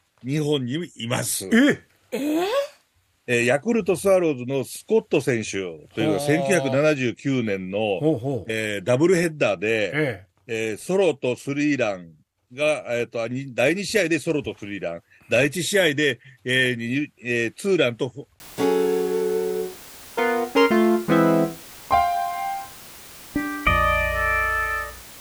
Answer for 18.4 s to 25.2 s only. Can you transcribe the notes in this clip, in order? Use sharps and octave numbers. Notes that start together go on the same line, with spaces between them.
F#3 C#4 G#4 A4
B3 F4 A#4
C#4 G#4 A#4 C6 F6
A3 F4
E3 G#3 B3 C4 E4 E5
F5 G5 C6
D4 G4
A#1 F2 D5 D#5 A5
A4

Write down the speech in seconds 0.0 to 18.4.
日本にいます。ええーヤクルトスワローズのスコット選手 というのがほう1979年の、ほうほう。えーダブルヘッダーで、ええーソロとスリーラン が、えっ、と、第2試合でソロとスリーラン、第1試合で、えーにえーツーランと。